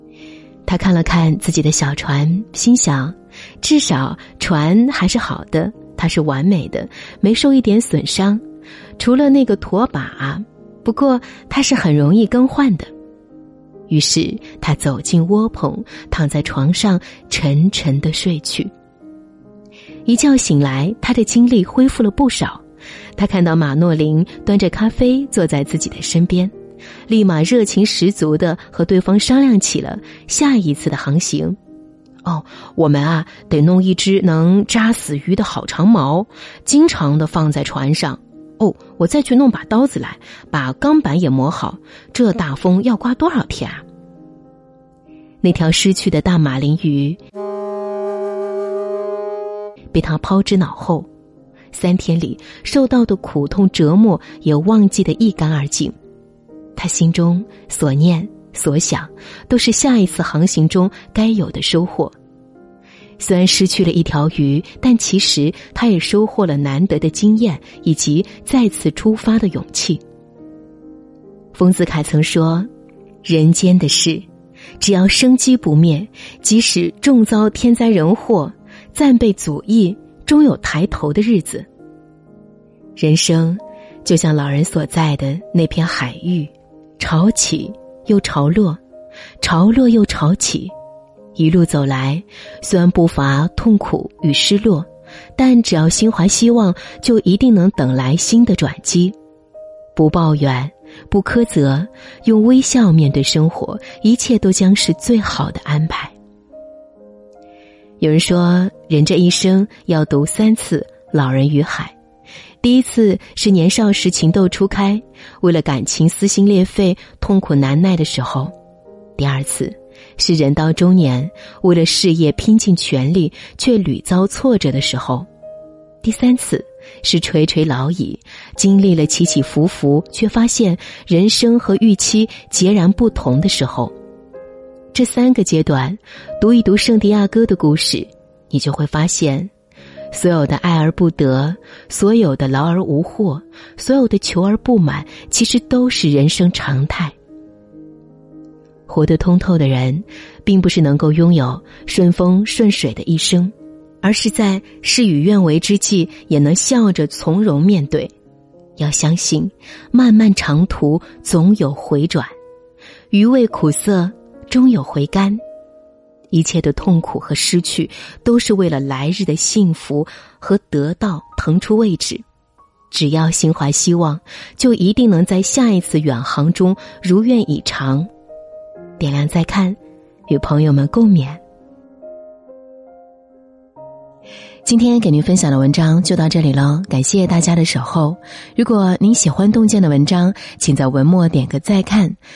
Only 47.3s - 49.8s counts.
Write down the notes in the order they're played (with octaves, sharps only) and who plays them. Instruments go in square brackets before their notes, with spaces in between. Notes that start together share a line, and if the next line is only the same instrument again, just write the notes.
[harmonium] G#3 [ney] G4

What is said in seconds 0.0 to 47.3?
他看了看自己的小船，心想：至少船还是好的，它是完美的，没受一点损伤，除了那个拖把。不过它是很容易更换的。于是他走进窝棚，躺在床上沉沉的睡去。一觉醒来，他的精力恢复了不少。他看到马诺林端着咖啡坐在自己的身边。立马热情十足的和对方商量起了下一次的航行。哦，我们啊得弄一只能扎死鱼的好长矛，经常的放在船上。哦，我再去弄把刀子来，把钢板也磨好。这大风要刮多少天啊？那条失去的大马林鱼